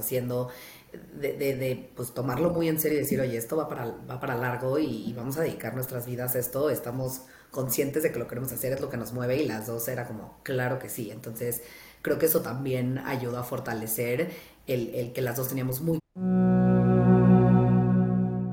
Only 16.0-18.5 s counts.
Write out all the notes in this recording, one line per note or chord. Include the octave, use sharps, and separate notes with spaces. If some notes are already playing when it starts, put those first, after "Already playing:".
B1 F#3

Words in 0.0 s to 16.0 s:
haciendo, de, de, pues tomarlo muy en serio y decir, oye, esto va para, va para largo y, vamos a dedicar nuestras vidas a esto, estamos conscientes de que lo queremos hacer, es lo que nos mueve y las dos era como, claro que sí. Entonces, creo que eso también ayudó a fortalecer el, el que las dos teníamos muy